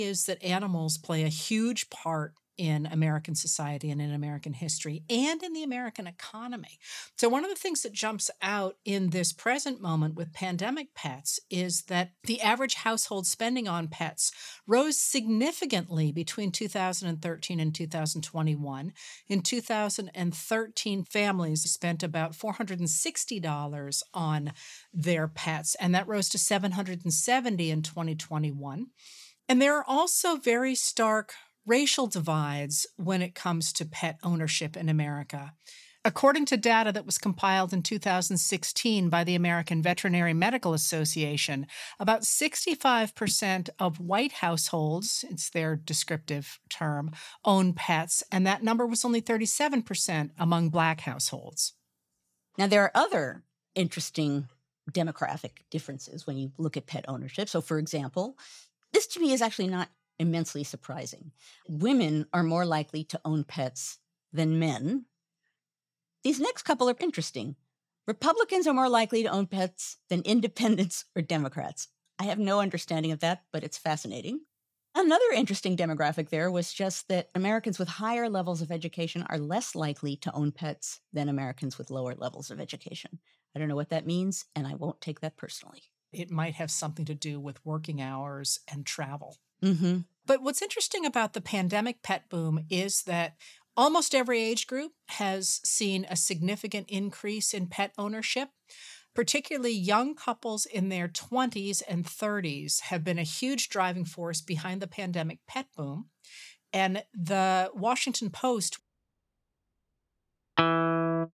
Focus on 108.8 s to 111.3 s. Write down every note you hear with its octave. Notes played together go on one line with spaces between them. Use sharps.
E3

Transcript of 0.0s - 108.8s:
is that animals play a huge part in American society and in American history and in the American economy. So, one of the things that jumps out in this present moment with pandemic pets is that the average household spending on pets rose significantly between 2013 and 2021. In 2013, families spent about $460 on their pets, and that rose to 770 in 2021. And there are also very stark racial divides when it comes to pet ownership in America. According to data that was compiled in 2016 by the American Veterinary Medical Association, about 65% of white households, it's their descriptive term, own pets, and that number was only 37% among black households. Now, there are other interesting demographic differences when you look at pet ownership. So, for example, this to me is actually not immensely surprising. Women are more likely to own pets than men. These next couple are interesting. Republicans are more likely to own pets than independents or Democrats. I have no understanding of that, but it's fascinating. Another interesting demographic there was just that Americans with higher levels of education are less likely to own pets than Americans with lower levels of education. I don't know what that means, and I won't take that personally. It might have something to do with working hours and travel. Mm-hmm. But what's interesting about the pandemic pet boom is that almost every age group has seen a significant increase in pet ownership. particularly young couples in their 20s and 30s have been a huge driving force behind the pandemic pet boom. And the Washington Post,